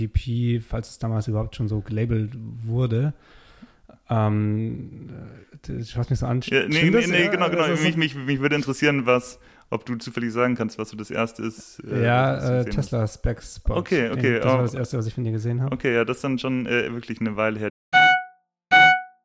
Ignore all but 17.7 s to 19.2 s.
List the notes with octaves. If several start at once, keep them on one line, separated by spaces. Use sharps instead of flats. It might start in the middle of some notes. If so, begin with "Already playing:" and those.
F#5
F#5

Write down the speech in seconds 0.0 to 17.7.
DP, falls es damals überhaupt schon so gelabelt wurde. Ähm, du schaust mich so an. Ja, nee, nee, nee, genau, genau. Also, mich, mich, mich würde interessieren, was, ob du zufällig sagen kannst, was so das erste ist. Äh, ja, äh, Tesla Spec Spot. Okay, okay. Den, das war das erste, was ich von dir gesehen habe. Okay, ja, das ist dann schon äh, wirklich eine Weile her.